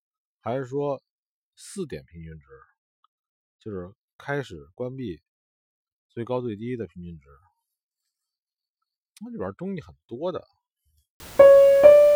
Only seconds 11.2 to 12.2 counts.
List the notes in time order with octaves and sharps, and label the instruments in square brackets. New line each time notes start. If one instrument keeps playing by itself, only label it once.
[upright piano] C#5
D5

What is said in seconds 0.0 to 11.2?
还是说四点平均值，就是开始关闭最高最低的平均值，那里边东西很多的。